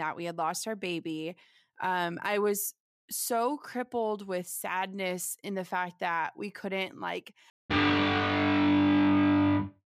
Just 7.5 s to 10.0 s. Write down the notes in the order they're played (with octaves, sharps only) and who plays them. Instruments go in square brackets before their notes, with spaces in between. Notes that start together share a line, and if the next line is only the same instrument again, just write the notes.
[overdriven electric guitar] G2 D3